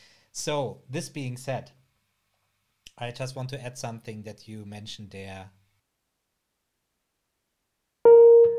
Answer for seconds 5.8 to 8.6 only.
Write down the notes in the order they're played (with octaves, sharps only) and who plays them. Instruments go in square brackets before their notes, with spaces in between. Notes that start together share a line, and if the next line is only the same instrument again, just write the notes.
[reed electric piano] A#4